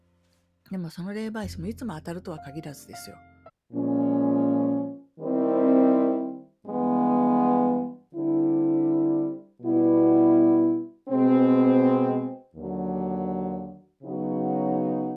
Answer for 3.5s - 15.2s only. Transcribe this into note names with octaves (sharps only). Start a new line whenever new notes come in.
A#2 F3 G#3 C#4
D#3 G3 C4 E4
G2 E3 G#3 B3
D3 G3 C4 E4
B2 G3 B3 E4
B2 G#3 C4
D#2 D3 F#3
C#3 F#3 B3 D#4 F#4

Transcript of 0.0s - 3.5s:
でもその霊媒師もいつも当たるとは限らずですよ。